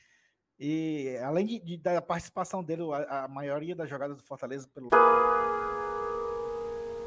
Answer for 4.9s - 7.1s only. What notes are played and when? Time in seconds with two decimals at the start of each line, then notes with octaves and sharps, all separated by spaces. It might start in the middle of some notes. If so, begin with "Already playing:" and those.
4.92 A#3 G#4 B4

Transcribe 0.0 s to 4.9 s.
E além de, de da participação dele, a, a, maioria das jogadas do Fortaleza pelo